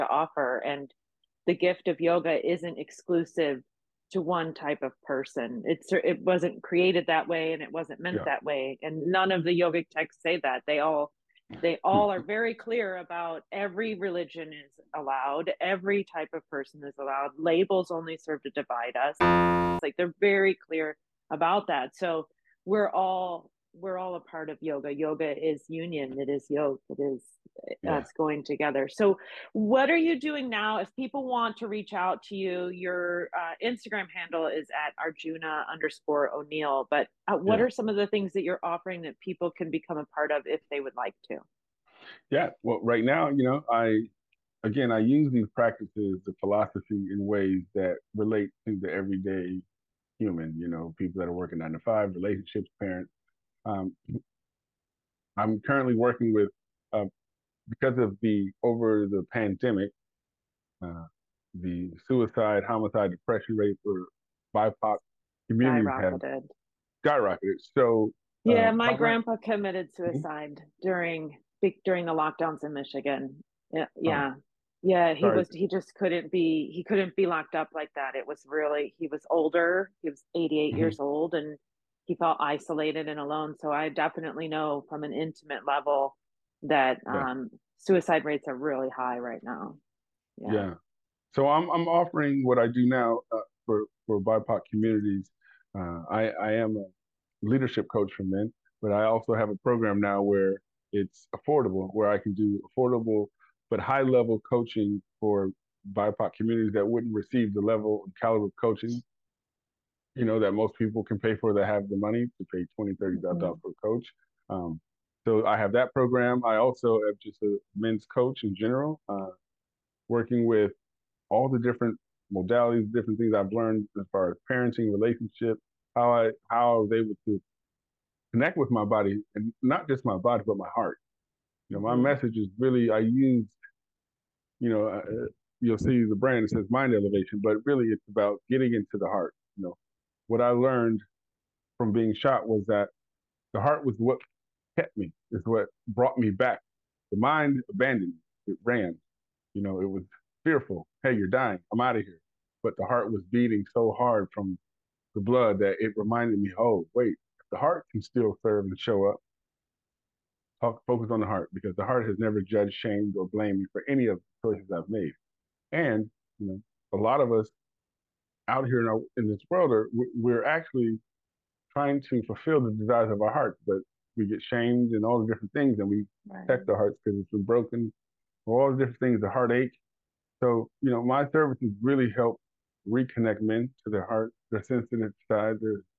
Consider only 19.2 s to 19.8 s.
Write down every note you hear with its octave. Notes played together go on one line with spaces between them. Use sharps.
F2